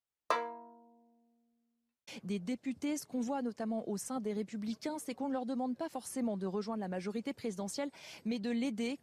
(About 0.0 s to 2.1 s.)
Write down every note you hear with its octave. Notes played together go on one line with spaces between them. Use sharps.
A#3 E4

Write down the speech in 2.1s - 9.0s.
des députés? Ce qu'on voit notamment au sein des Républicains, c'est qu'on ne leur demande pas forcément de rejoindre la majorité présidentielle, mais de l'aider.